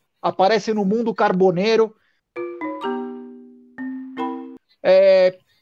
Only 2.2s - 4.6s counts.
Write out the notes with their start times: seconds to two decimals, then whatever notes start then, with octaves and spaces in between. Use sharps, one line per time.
2.36 F4 B4
2.61 D#4 C#5
2.81 B3 G4 A#5 D6
3.78 C4
4.17 C4 E4 A#4 G5 B5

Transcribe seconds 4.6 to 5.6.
é,